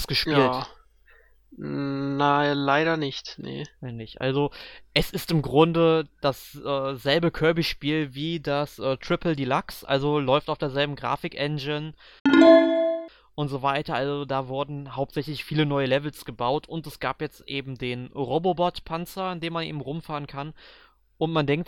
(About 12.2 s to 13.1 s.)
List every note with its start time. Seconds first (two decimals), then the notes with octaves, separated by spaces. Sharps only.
12.25 C#4
12.33 E4
12.41 E5